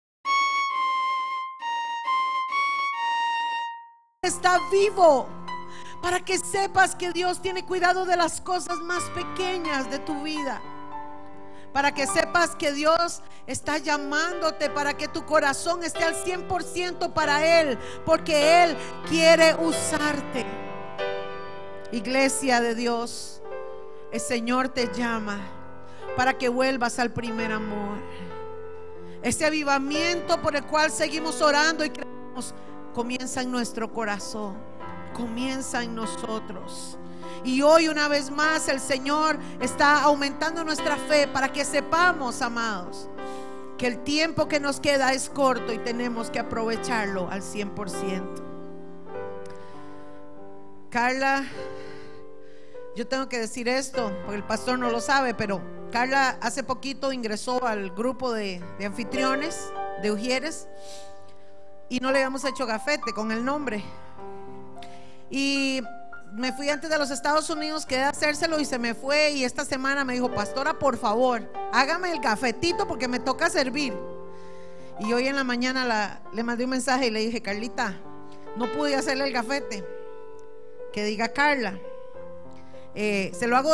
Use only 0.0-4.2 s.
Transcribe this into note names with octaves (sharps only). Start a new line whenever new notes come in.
C#6
C6
A#5
C6
C#6
A#5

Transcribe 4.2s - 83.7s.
está vivo. Para que sepas que Dios tiene cuidado de las cosas más pequeñas de tu vida. Para que sepas que Dios está llamándote para que tu corazón esté al 100% para Él. Porque Él quiere usarte. Iglesia de Dios, el Señor te llama para que vuelvas al primer amor. Ese avivamiento por el cual seguimos orando y creemos comienza en nuestro corazón, comienza en nosotros. Y hoy una vez más el Señor está aumentando nuestra fe para que sepamos, amados, que el tiempo que nos queda es corto y tenemos que aprovecharlo al 100%. Carla, yo tengo que decir esto, porque el pastor no lo sabe, pero Carla hace poquito ingresó al grupo de, anfitriones de Ujieres y no le habíamos hecho gafete con el nombre. Y me fui antes de los Estados Unidos, quedé a hacérselo y se me fue. Y esta semana me dijo, pastora, por favor, hágame el gafetito porque me toca servir. Y hoy en la mañana le mandé un mensaje y le dije, Carlita, no pude hacerle el gafete. Que diga Carla. Eh, se lo hago